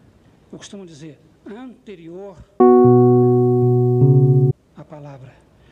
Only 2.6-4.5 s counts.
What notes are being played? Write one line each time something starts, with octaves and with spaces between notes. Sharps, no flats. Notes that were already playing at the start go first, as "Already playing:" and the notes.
Already playing: B3 F#4
B2
B3
B2
C#3